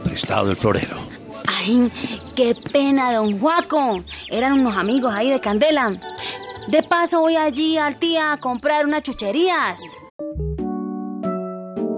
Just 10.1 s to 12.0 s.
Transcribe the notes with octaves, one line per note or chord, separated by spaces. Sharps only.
D#4 D5
C#2 D#3 G#4
G3 A#3 D4 F#4
F#3 E5
A3 A#3 D#4 G4